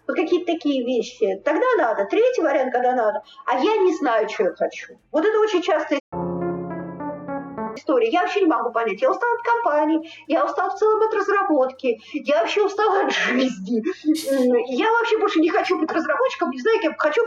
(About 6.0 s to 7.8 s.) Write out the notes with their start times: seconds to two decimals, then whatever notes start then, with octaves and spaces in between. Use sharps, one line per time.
6.12 F2 C#3 F3 A4
6.41 F4
6.70 E4
7.00 D4
7.28 C#4
7.58 A3